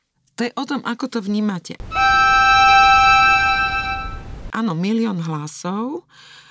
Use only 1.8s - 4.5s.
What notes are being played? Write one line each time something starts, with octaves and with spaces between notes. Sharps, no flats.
G5 E6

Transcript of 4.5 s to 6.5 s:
Áno, milión hlasov